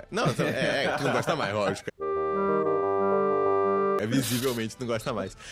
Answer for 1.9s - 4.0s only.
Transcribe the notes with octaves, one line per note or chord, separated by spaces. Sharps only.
D#2 G4
D#2
G3
D#3
G2 G4
G2
G3
D3
G2
G2
G3
D3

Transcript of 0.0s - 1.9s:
Não, é, é que tu não gosta mais, lógico.